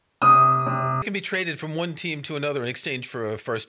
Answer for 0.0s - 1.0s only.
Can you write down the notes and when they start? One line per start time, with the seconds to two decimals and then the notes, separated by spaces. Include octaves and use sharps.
0.22 C3 D#6
0.66 C3